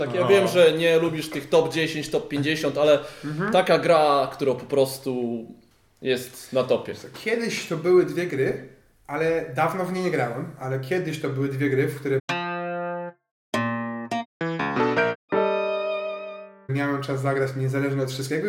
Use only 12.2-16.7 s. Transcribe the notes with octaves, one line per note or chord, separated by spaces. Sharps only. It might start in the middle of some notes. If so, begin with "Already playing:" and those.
F3
A#2
A#3
E3
C#2
B2 B3 D4 A4
A#1 A#4 E5 G6 D7
G3 A4 D#5 D#6